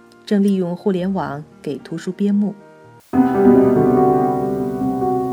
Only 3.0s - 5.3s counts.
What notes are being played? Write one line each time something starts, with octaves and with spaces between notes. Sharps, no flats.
C3 B3
G3
B2
C3
D3 F#4
F#4
B3
G3
B3
C3
F#4